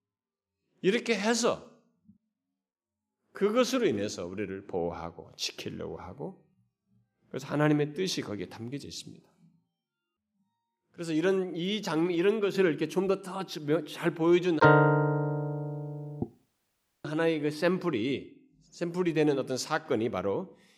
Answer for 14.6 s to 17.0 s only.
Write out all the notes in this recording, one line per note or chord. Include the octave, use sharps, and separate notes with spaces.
D3 D#4 A#4 C5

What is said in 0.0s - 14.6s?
이렇게 해서 그것으로 인해서 우리를 보호하고 지키려고 하고 그래서 하나님의 뜻이 거기에 담겨져 있습니다. 그래서 이런 이장 이런 것을 이렇게 좀더더잘 보여준